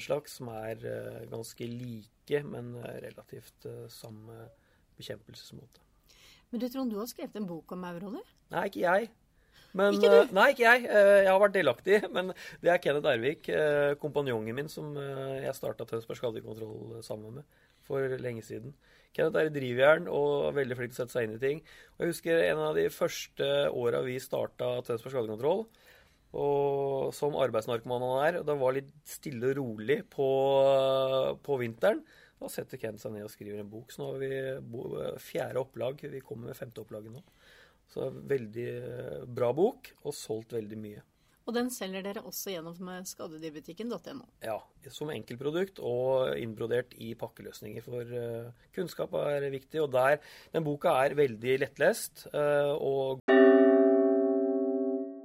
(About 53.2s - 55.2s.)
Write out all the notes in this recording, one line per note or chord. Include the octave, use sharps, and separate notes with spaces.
C4 C#4 G4 C#5 E5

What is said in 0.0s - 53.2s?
slags, som er uh, ganske like, men eh, relativt uh, samme bekjempelsesmåte. Men du Trond, du har skrevet en bok om maur, har du? Nei, ikke jeg. Men, Ikke du? eh, Nei, ikke jeg. Eh, Jeg har vært delaktig, men det er Kenneth Ervik, eh, kompanjongen min, som eh, jeg starta Tønsberg skadekontroll sammen med for lenge siden. Kenneth er i drivjern og er veldig flink til å sette seg inn i ting. Og Jeg husker en av de første åra vi starta Tønsberg skadekontroll. Og som arbeidsnarkoman han er, og det var litt stille og rolig på, på vinteren. Da setter Kenneth seg ned og skriver en bok. Så nå har vi fjerde opplag. Vi kommer med femte opplaget nå. Så veldig bra bok, og solgt veldig mye. Og den selger dere også gjennom skadedyrbutikken.no. Ja, som enkeltprodukt og innbrodert i pakkeløsninger. For eh, kunnskap er viktig, og der Den boka er veldig lettlest eh, og